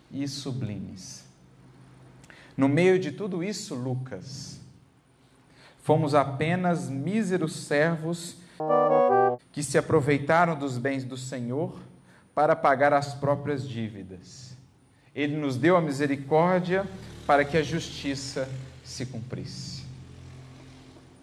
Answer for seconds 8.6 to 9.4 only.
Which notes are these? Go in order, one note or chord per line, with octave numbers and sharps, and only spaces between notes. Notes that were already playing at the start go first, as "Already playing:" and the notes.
Already playing: D#3
B3 D5
B3 C#5
B2 G4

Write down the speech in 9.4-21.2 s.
que se aproveitaram dos bens do Senhor para pagar as próprias dívidas. Ele nos deu a misericórdia para que a justiça se cumprisse.